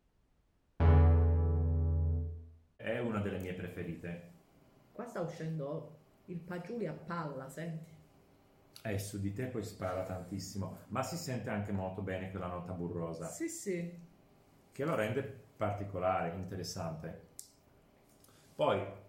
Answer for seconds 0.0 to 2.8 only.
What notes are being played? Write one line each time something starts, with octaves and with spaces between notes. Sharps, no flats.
E2 D3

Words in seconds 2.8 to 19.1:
è una delle mie preferite. Qua sta uscendo il Pagiuli a palla, senti. Eh, su di te poi spara tantissimo, ma si sente anche molto bene quella nota burrosa, Sì, sì. che lo rende particolare, interessante. Poi,